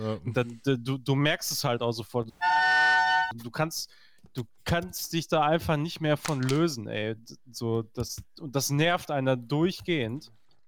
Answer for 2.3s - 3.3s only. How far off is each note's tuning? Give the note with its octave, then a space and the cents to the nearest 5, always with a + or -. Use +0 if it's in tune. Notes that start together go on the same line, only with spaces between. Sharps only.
F#5 +15 A5 +45